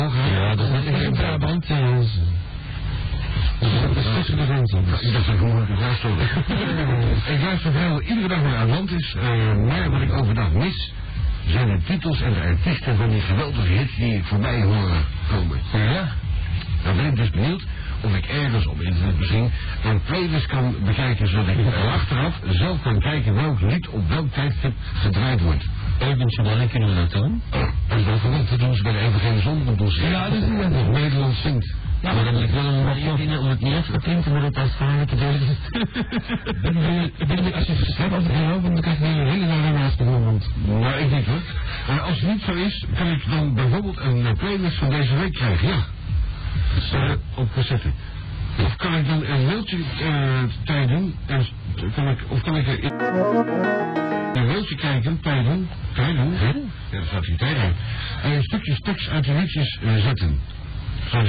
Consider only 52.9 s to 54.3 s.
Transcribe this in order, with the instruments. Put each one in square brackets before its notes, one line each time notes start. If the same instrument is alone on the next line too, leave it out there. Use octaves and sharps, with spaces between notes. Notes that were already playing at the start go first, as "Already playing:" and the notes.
Already playing: [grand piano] B2 A#3 D#4
[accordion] B3 [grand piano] F#4
[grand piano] B2 [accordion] F#3
[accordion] G#3
[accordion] A#3 [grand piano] D#4
[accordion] E3 [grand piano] A#3
[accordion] F#3
[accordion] G#3 [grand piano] F#4
[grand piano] E3
D#4
G#3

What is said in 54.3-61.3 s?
een mailtje kijken, tijden, tijden, ja, daar staat hier tijden, en een stukje tekst uit de liedjes eh, zetten. Zoals